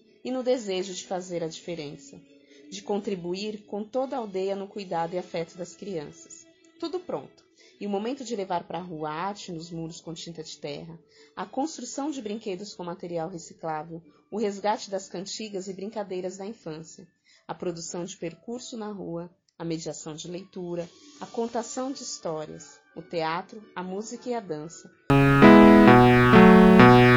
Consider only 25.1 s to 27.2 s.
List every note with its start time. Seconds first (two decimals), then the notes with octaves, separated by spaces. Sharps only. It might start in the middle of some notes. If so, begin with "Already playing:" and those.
Already playing: C#3
25.42 G#3 B3 E4
25.87 B2
26.33 F#3 A3
26.79 B2